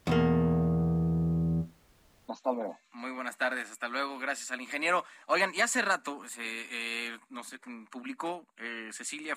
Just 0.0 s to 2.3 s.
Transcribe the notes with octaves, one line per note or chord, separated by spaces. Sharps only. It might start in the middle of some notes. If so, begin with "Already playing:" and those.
E2 B2 A#3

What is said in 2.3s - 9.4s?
hasta luego. Muy buenas tardes, hasta luego, gracias al ingeniero. Oigan, y hace rato se eh, nos publicó eh, Cecilia